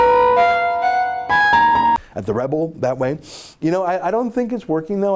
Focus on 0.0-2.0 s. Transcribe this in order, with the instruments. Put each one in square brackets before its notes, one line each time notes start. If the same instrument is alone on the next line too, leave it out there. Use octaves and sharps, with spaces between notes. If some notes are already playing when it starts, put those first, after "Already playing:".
Already playing: [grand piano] B4 A#5 B5
[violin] F5
F#5
[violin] G#5 [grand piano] B5
[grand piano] A#5
A#5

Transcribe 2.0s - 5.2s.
at the Rebel that way. You know, I, I don't think it's working though.